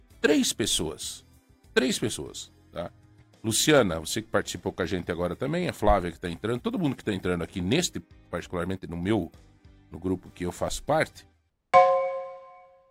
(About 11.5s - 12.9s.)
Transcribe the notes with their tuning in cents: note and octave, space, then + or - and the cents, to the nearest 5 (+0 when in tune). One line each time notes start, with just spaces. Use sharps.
C5 +40 F#5 -25 C6 +0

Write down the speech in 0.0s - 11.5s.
três pessoas. Três pessoas, tá? Luciana, você que participou com a gente agora também, a Flávia que está entrando, todo mundo que está entrando aqui neste, particularmente no meu, no grupo que eu faço parte,